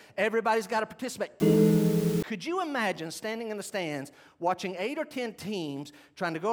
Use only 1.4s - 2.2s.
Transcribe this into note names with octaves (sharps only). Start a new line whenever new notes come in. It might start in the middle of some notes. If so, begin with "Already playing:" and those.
E3 F3 G#3 D#4 G#4 A4